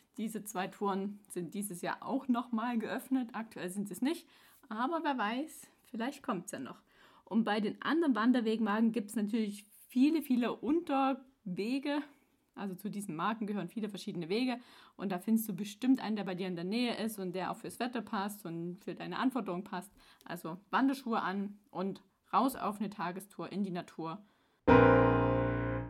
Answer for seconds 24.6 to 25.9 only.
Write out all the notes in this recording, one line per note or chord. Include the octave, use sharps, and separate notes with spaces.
A#1 C4 A#4 B4 A#5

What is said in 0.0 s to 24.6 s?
diese zwei Touren sind dieses Jahr auch nochmal geöffnet. Aktuell sind es nicht, aber wer weiß, vielleicht kommt es ja noch. Und bei den anderen Wanderwegmagen gibt es natürlich viele, viele Unterwege, also zu diesen Marken gehören viele verschiedene Wege und da findest du bestimmt einen, der bei dir in der Nähe ist und der auch fürs Wetter passt und für deine Anforderungen passt. Also Wanderschuhe an und raus auf eine Tagestour in die Natur.